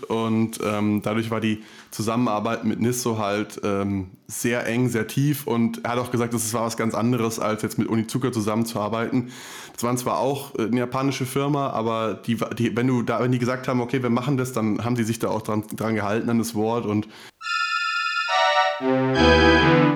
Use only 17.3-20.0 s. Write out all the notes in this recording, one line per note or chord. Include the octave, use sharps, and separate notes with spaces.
E6 F6 A6 D#7
D5 E5 F#5 A#5 E6 A#6
C3
D#2 B3 E4 G#5 G6 G#6
D3 E3 B3